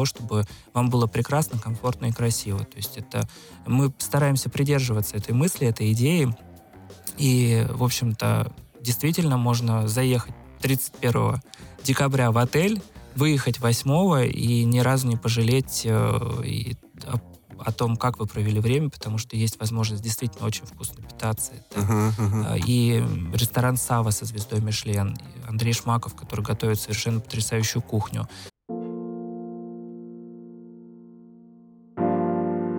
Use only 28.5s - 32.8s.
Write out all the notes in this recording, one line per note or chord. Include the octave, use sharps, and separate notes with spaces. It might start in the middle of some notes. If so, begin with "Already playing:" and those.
F3 A#3 F4 A4
G2 F3 A#3 D4 F4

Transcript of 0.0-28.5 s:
чтобы вам было прекрасно, комфортно и красиво. То есть это мы стараемся придерживаться этой мысли, этой идеи. И, в общем-то, действительно можно заехать 31 декабря в отель, выехать 8 и ни разу не пожалеть э, и о, том, как вы провели время, потому что есть возможность действительно очень вкусно питаться. Это, мгм. э, И ресторан Сава со звездой Мишлен, Андрей Шмаков, который готовит совершенно потрясающую кухню.